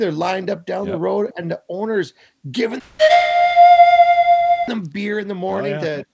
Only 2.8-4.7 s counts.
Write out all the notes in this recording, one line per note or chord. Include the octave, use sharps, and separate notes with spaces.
D#5
F5